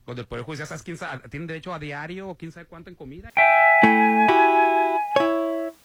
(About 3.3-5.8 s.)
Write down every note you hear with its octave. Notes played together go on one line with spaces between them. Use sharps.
E5 G5 G#5
A3 E4
E4 F#4 G4
E4 C#5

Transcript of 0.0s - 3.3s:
Los del Poder Judicial, ¿sabes quién sabe? ¿Tienen derecho a diario o quién sabe cuánto en comida?